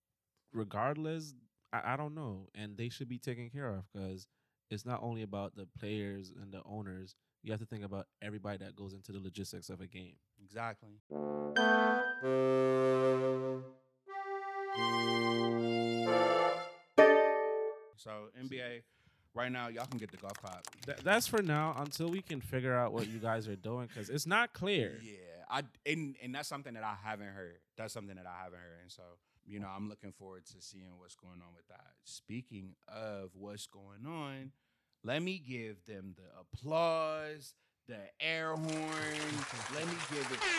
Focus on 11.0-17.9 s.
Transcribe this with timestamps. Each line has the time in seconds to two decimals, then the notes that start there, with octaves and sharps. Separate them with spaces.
11.11 D2
11.56 A3 B3 G6
12.24 C3
14.08 G4
14.77 A#2 C6
15.61 F5
16.06 E3 F3 A4 D5
16.98 G4 A4 D5 D#5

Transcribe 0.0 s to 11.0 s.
regardless? I, I don't know, and they should be taken care of because it's not only about the players and the owners. You have to think about everybody that goes into the logistics of a game. exactly.